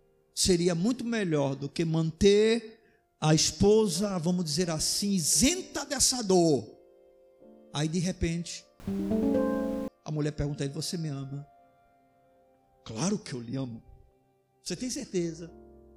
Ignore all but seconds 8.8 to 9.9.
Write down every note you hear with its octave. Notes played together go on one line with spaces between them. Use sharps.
G3
D#4
A3
C#4
C5